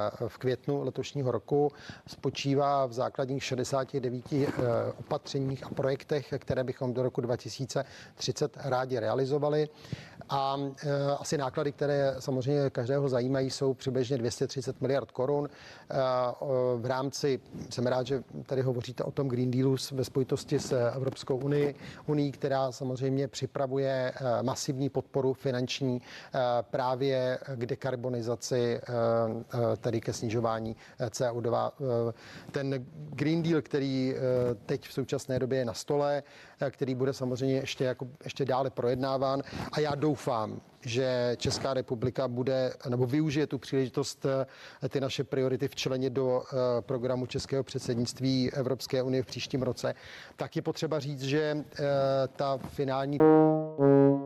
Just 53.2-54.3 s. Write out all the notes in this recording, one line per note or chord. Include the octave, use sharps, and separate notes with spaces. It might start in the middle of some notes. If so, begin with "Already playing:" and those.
Already playing: D#3
C#3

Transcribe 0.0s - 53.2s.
v květnu letošního roku. Spočívá v základních 69 opatřeních a projektech, které bychom do roku 2030 rádi realizovali. A asi náklady, které samozřejmě každého zajímají, jsou přibližně 230 miliard korun v rámci, jsem rád, že tady hovoříte o tom Green Dealu ve spojitosti s Evropskou unii, unii která samozřejmě připravuje eh, masivní podporu finanční eh, právě k dekarbonizaci, eh, tedy ke snižování CO2. Ten Green Deal, který teď v současné době je na stole, který bude samozřejmě ještě, jako, ještě dále projednáván a já doufám, že Česká republika bude nebo využije tu příležitost eh, ty naše priority včleně do eh, programu Českého předsednictví Evropské unie v příštím roce, tak je potřeba říct, že eh, ta finální